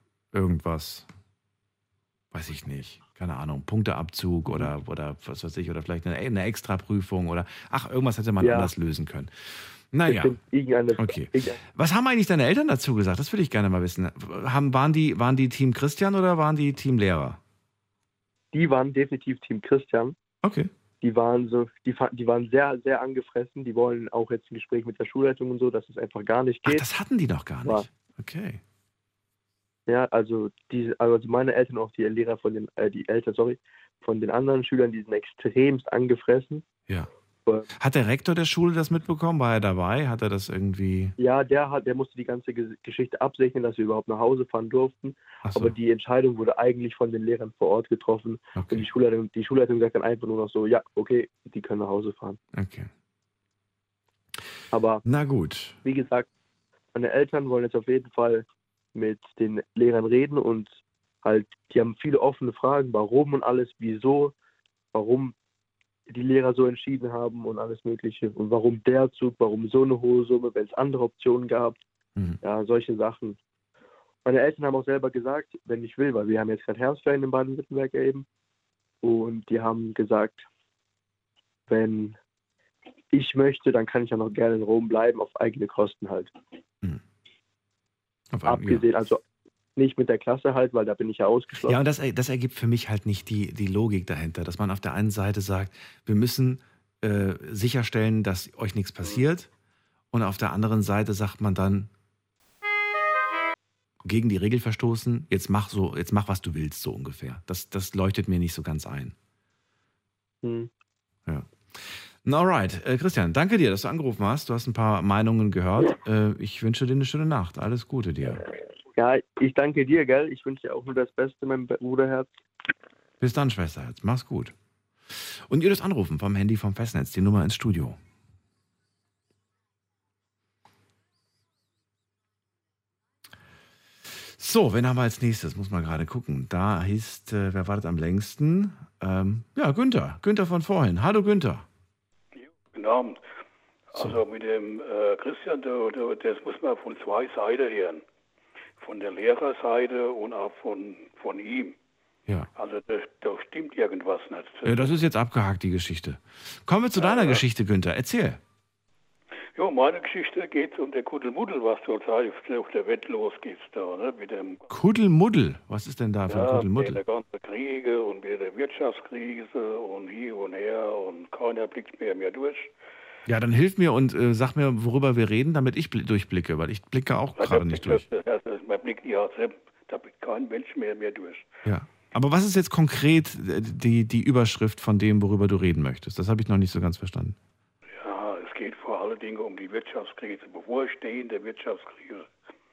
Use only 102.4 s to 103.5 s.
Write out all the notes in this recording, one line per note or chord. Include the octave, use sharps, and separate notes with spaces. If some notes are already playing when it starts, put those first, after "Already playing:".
G#4
D#5
C5
E4